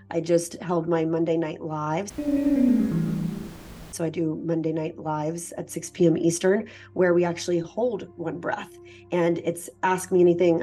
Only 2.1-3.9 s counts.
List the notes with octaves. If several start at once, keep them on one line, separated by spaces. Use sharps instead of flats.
D4
C#4
D4
C#4
B3
A3
G3
E3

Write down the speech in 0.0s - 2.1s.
I just held my Monday night live.